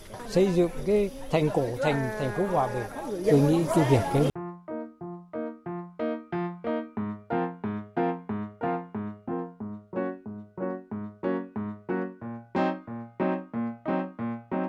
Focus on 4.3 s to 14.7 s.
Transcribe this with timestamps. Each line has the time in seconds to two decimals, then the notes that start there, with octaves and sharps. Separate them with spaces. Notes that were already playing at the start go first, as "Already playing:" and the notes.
4.35 F3
4.68 A#3 D#4
5.01 F3
5.33 A#3 D#4
5.66 F3
5.99 A#3 D#4
6.32 F3
6.64 A#3 D#4
6.97 G#2
7.30 F3 C4 F4 A#4
7.64 G#2
7.97 F3 C4 F4 A#4
8.29 G#2
8.61 F3 C4 F4 A#4
8.95 G#2
9.27 F3 C4 F4 A#4
9.60 G#2
9.93 F#3 A#3 C#4 F#4
10.26 G#2
10.57 F#3 A#3 C#4 F#4
10.91 G#2
11.23 F#3 A#3 C#4 F#4
11.56 G#2
11.89 F#3 A#3 C#4 F#4
12.21 A#2
12.55 F#3 C4 D#4
12.87 A#2
13.20 F#3 C4 D#4
13.54 A#2
13.85 F#3 C4 D#4
14.19 A#2
14.51 F#3 C4 D#4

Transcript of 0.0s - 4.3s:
xây dựng cái thành cổ thành thành phố hòa bình tôi nghĩ cái việc ấy